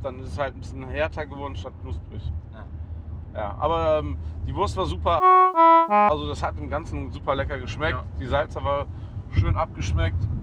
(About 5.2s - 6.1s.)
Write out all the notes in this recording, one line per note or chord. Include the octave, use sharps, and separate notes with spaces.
F#4
E4
G#3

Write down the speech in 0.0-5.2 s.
Dann ist es halt ein bisschen härter geworden statt knusprig. Ja. Ja, aber ähm, die Wurst war super.